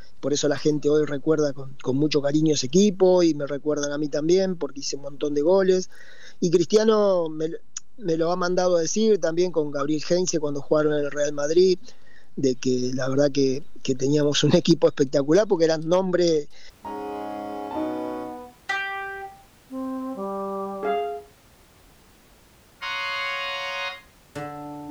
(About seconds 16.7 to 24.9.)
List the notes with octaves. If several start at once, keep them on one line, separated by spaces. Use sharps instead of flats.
G#2 G#3 C#4 A#5
B2 B3 D#4 A5
G4
C4
G3
G#4 F5
C#5 F5 F#5 A#5 C6 D#6
D3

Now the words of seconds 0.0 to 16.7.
por eso la gente hoy recuerda con, mucho cariño ese equipo y me recuerdan a mí también porque hice un montón de goles. Y Cristiano, me lo ha mandado a decir también con Gabriel Heinze cuando jugaron en el Real Madrid de que la verdad que, teníamos un equipo espectacular porque eran nombres